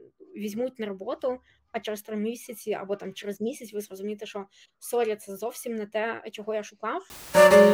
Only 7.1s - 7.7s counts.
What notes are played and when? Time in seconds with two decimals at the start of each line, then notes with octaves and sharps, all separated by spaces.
7.35 F#3 D5
7.51 G#3 D5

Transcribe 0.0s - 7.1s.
візьмуть на роботу, а через три місяці або там через місяць ви зрозумієте, що sorry, це зовсім не те, чого я шукав.